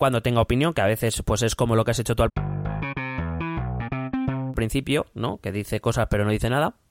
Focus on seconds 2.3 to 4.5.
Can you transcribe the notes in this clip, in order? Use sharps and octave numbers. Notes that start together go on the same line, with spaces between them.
G1
G#1
C#3
C3
E2
E3
B1
A#2
C3
C4
C3